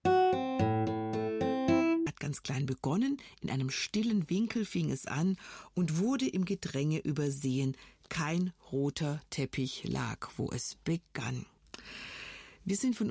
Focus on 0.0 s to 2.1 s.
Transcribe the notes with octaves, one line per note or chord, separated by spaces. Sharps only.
F#4
C4
A2
A2
A3
C4
E4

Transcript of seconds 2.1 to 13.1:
hat ganz klein begonnen, in einem stillen Winkel fing es an und wurde im Gedränge übersehen. Kein roter Teppich lag, wo es begann. Wir sind von